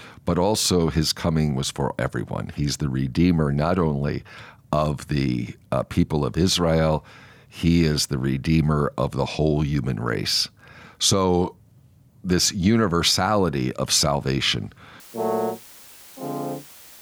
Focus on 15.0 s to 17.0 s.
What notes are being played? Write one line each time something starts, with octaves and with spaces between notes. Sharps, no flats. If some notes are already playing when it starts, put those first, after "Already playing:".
A#2 F#3 A3
D3 F3 G#3 C4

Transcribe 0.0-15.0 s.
but also his coming was for everyone. He's the Redeemer not only of the uh, people of Israel, he is the Redeemer of the whole human race. So, this universality of salvation,